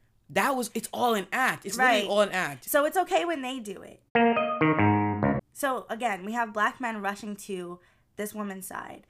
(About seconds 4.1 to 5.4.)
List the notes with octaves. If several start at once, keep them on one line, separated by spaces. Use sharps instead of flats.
A#3
D#5
D#3
G#2
C#2